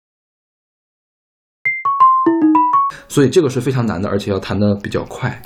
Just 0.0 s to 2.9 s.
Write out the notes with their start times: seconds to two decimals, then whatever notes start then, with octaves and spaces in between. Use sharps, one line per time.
1.65 C7
1.85 C#6
2.00 C6
2.26 E4
2.42 D#4
2.55 B5
2.73 C#6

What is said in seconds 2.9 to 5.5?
所以这个是非常难的，而且要弹的比较快。